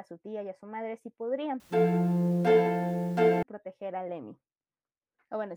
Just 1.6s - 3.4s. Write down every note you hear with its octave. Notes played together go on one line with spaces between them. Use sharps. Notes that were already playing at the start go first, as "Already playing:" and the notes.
F3 E4 A4 C5 F5
F3 E4 A4 C5 F5
E4 A4 C5 F5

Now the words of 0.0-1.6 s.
su tía y a su madre si podrían